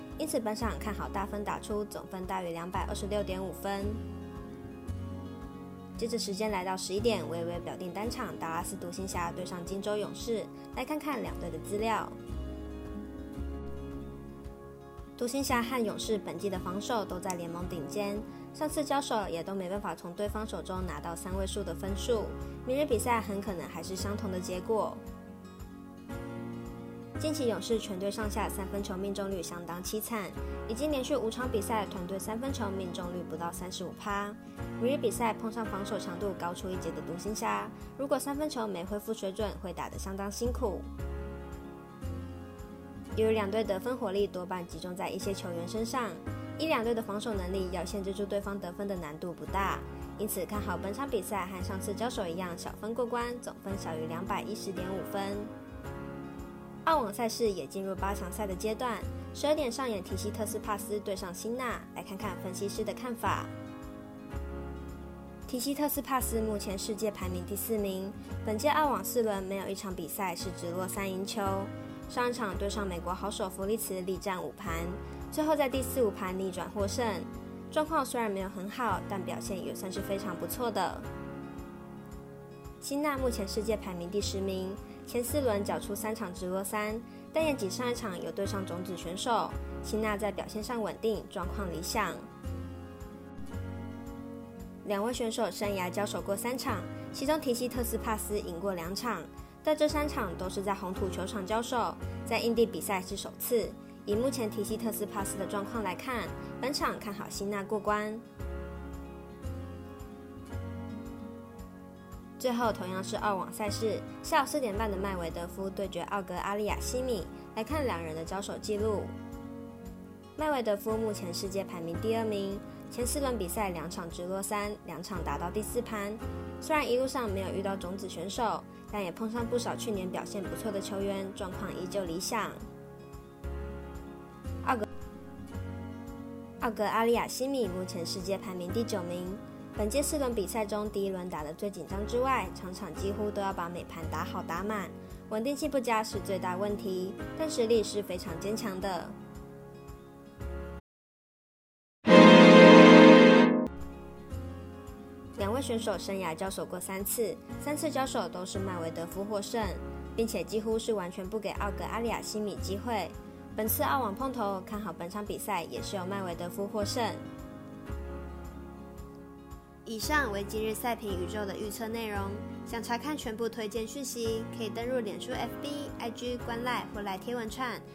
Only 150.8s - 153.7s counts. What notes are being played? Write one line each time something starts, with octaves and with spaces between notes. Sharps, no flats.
F3 G#3 A3 B3 D#4 C5